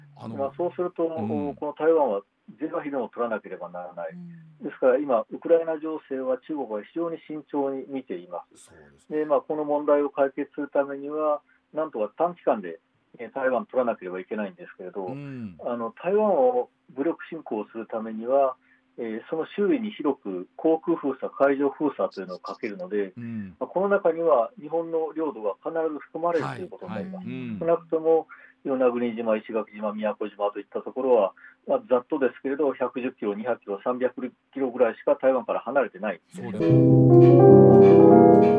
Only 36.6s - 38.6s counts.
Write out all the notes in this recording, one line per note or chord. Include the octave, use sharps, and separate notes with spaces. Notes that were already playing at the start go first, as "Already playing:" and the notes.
Already playing: E3 G#3
C3
C3
E3 F4
C#4
G4
G2
A#3 G4
E3
G#4
A#3
G#3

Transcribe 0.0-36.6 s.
いはい、まあ、そうすると、うん、この台湾は是が非でも取らなければならない、うん、ですから今、ウクライナ情勢は中国は非常に慎重に見ています。で、ね、まあ、この問題を解決するためには、なんとか短期間で台湾を取らなければいけないんですけれど、うん、あの台湾を武力侵攻するためには、えー、その周囲に広く航空封鎖、海上封鎖というのをかけるので、うん、まあ、この中には日本の領土が必ず含まれるということになります。はいはい、少なくとも与那国島、石垣島、宮古島といったところは、まあ、ざっとですけれど、110キロ、200キロ、300キロぐらいしか台湾から離れてないですよね。